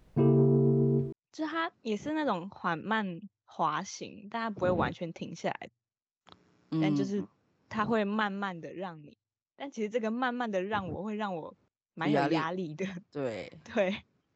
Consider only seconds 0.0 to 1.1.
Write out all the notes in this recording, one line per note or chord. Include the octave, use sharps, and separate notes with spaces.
C#3 A#3 E4 G4 A4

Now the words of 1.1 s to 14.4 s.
就是他也是那种缓慢滑行，但他不会完全停下来，嗯、但就是他会慢慢的让你，但其实这个慢慢的让我会让我蛮有压力的，对对。